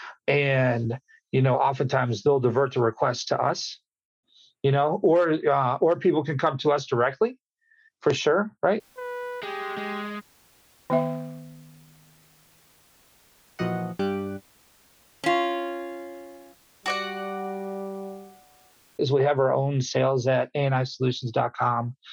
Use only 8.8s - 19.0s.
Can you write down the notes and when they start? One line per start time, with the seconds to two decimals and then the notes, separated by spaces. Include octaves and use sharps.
8.97 B4
9.43 G#3 G4
9.77 G#3
10.90 D#3 B3 E5
13.59 A#2 E3 F3 F#4 D#5 F#5
13.99 G2 G3 G4 D6 F#6
15.24 C#4 F4
16.86 G3 F#4 D5 F#5